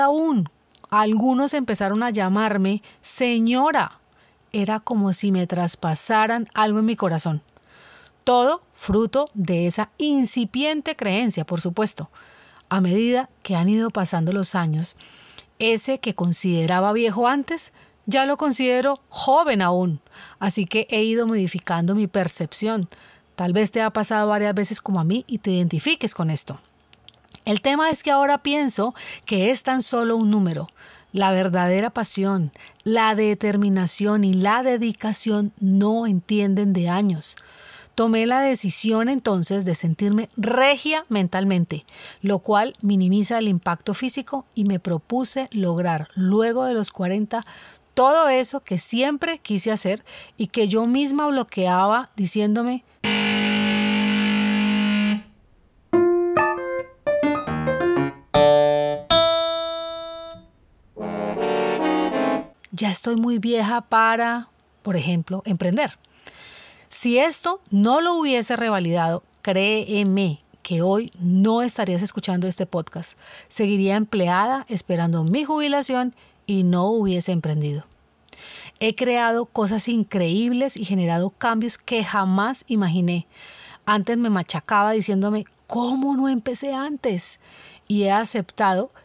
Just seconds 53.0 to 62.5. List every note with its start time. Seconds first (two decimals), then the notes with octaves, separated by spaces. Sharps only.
53.05 G#3 A#4
55.93 F4
56.37 D#5 A5 D6
56.58 C5
57.07 D5
57.23 D4
57.35 D#6
57.47 D#2
57.67 C5
57.80 F4
57.96 C#3
58.35 D3
59.11 E4
60.98 F2 G#2 G#3
61.36 D3 F#3 G3 A#3 A4
61.79 A#2 F#3 A#3 C#4 D#4
62.11 G#2 D#3 E3 A3 C4 C#4